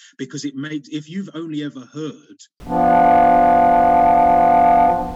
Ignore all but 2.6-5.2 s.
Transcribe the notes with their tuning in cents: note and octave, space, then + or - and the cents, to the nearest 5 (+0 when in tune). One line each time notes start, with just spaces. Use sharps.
F3 +0 B3 +0 D4 +0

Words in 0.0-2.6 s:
because it makes if you've only ever heard